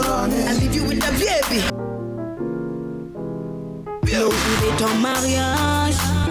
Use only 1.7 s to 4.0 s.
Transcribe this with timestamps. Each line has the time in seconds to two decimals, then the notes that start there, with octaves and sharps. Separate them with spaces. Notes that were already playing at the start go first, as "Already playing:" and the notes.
Already playing: A#2 G3 C4
1.78 G4 A#4
1.98 F4
2.18 E4
2.37 C#3 E3 A#3 C#4 F4
3.15 C3 E3 G#3
3.86 G#4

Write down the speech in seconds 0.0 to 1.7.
I leave you with the baby.